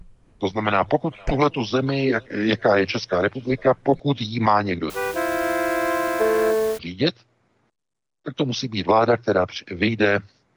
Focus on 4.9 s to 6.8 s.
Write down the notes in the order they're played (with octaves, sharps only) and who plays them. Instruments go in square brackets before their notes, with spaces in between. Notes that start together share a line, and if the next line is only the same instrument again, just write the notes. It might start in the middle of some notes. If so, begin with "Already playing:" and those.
[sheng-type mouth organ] G4 B4
E4 F4 C5
[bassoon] A3